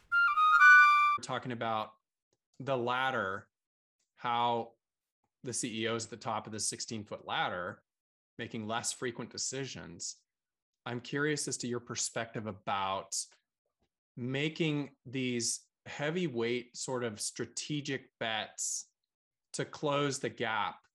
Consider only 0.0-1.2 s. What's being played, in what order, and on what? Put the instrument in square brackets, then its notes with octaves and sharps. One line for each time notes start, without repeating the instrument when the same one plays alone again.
[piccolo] F6
D6
D#6
[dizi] F6
[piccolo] D6 [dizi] F#6